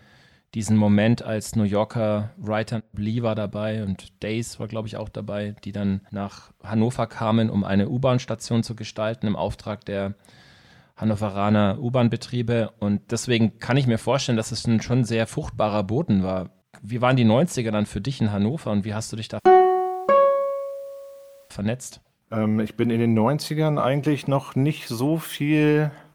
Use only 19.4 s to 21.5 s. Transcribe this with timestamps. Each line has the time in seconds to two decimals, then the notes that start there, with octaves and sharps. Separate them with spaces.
19.45 F#4
20.09 C#5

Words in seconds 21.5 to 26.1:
vernetzt? Ähm, ich bin in den 90ern eigentlich noch nicht so viel